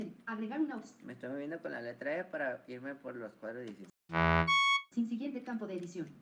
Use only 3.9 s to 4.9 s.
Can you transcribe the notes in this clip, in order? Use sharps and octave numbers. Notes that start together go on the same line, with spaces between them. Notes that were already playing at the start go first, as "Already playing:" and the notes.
E2
C#6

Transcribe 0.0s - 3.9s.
edit. Agregar una opción. Me estoy moviendo con la letra E para irme por los cuadros de edición.